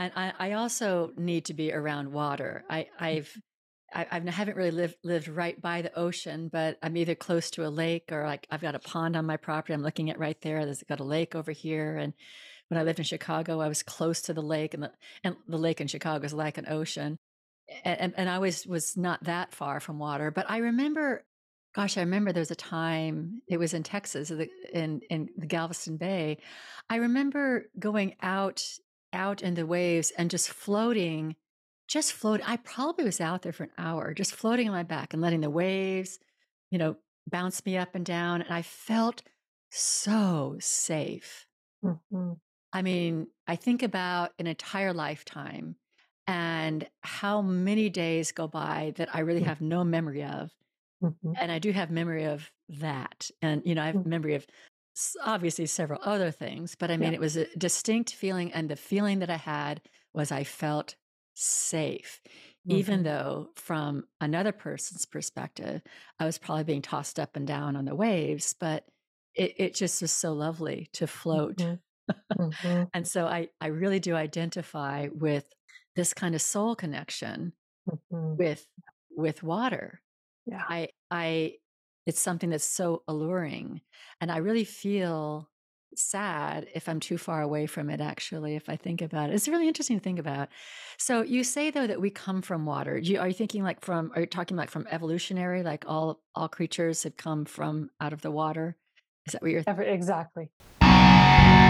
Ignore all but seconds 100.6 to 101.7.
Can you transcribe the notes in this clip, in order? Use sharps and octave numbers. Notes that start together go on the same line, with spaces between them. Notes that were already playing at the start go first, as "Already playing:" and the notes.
B1 F#2 C#3
F#1 D#2 B2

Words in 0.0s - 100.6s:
I, I also need to be around water. I, I've I, I haven't really lived lived right by the ocean, but I'm either close to a lake or like I've got a pond on my property. I'm looking at right there. There's got a lake over here. And when I lived in Chicago, I was close to the lake, and the and the lake in Chicago is like an ocean. And, and, I was was not that far from water, but I remember gosh, I remember there was a time it was in Texas, in in the Galveston Bay. I remember going out out in the waves and just floating, just floating. I probably was out there for an hour, just floating on my back and letting the waves, you know, bounce me up and down. And I felt so safe. Mm-hmm. I mean, I think about an entire lifetime and how many days go by that I really mm. have no memory of Mm-hmm. And I do have memory of that. And, you know, I have mm-hmm. memory of obviously several other things, but I mean, yeah. it was a distinct feeling. And the feeling that I had was I felt safe, mm-hmm. even though from another person's perspective, I was probably being tossed up and down on the waves, but it, it just was so lovely to float. Mm-hmm. Mm-hmm. and so I, I really do identify with this kind of soul connection mm-hmm. with with water yeah. I I it's something that's so alluring and I really feel sad if I'm too far away from it actually if I think about it. It's really interesting to think about. So you say though that we come from water. You, are you thinking like from are you talking like from evolutionary like all all creatures have come from out of the water? Is that what you're Every, exactly.